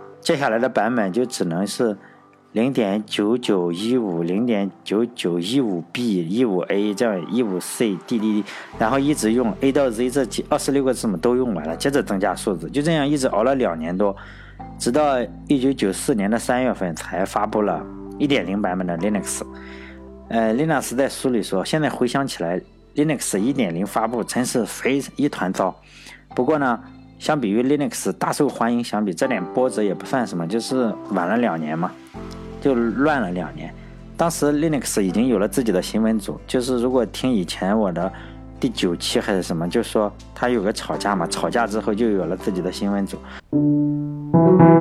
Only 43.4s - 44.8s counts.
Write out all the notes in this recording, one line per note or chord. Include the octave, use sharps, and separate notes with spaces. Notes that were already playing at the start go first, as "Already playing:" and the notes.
D3
E3
F#3
E3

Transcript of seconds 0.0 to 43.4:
接下来的版本就只能是 零点九九一五、零点九九一五 B、一五 A 这样一五 C、D D D，然后一直用 A 到 Z 这几二十六个字母都用完了，接着增加数字，就这样一直熬了两年多，直到一九九四年的三月份才发布了 一点零版本的 Linux。呃，，Linux 在书里说，现在回想起来，Linux 一点零发布真是非一团糟。不过呢，相比于 Linux 大受欢迎相比，这点波折也不算什么，就是晚了两年嘛，就乱了两年。当时 Linux 已经有了自己的新闻组，就是如果听以前我的 第九期还是什么，就说他有个吵架嘛，吵架之后就有了自己的新闻组，